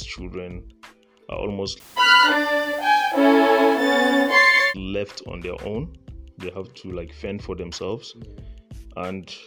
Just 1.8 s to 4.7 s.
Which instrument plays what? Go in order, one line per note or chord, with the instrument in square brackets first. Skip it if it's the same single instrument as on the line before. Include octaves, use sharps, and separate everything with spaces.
[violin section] B5 F6 F#6
D4 D5
G5 G#5
C#4 E4 A4 G#5
B3 C#4 A6
C#5 C6 A6 C7 C#7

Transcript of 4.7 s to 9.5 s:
left on their own. They have to like fend for themselves. And